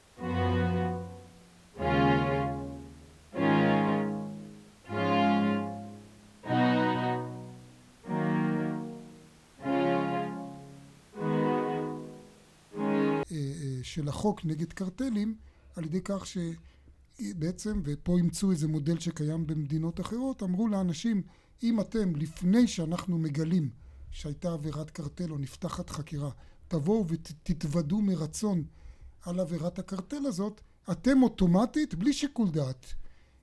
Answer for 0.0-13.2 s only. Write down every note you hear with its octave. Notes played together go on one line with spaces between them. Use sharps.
F#2 F3 B3 F#4
D#2 C#3 G#3 C#4 F4
G#2 D#3 G#3 C#4 F4
G#2 F3 G#3 C#4 F4
B2 F#3 B3 D#4 F#4
D#3 F#3 A#3
C#3 F3 G#3 C#4 F4
D#3 G#3 B3 F#4
D#3 G#3 C#4